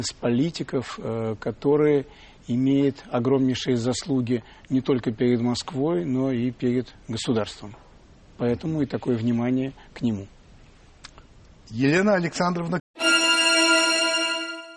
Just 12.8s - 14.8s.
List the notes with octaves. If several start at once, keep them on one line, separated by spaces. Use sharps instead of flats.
E4 F6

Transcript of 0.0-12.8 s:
из политиков, который имеет огромнейшие заслуги не только перед Москвой, но и перед государством. Поэтому и такое внимание к нему. Елена Александровна